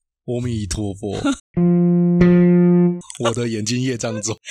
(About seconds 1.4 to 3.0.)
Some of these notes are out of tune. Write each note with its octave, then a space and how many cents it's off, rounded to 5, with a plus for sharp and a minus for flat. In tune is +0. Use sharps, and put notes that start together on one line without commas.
F3 +0
F3 +15